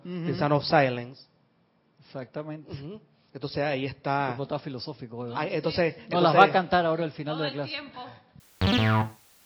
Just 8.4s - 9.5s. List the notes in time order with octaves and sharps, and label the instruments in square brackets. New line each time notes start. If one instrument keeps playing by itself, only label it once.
[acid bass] F#2
G3
B3
A2